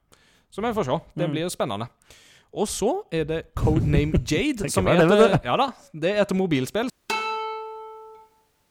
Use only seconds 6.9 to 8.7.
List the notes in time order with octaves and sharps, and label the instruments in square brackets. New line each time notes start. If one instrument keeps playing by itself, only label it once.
[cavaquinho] A4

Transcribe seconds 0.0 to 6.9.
Så vi får se. Det blir blir spennende. Og så er det Codename Jade, som er et, ja da, det er et mobilspill